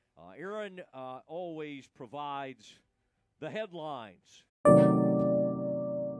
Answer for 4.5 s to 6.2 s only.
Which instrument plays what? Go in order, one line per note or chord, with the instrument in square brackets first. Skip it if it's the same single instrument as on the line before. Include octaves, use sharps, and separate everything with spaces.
[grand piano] C3 D#3 F#3 A3 C#4 [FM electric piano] D5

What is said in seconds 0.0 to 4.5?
Uh, Aaron uh, always provides the headlines.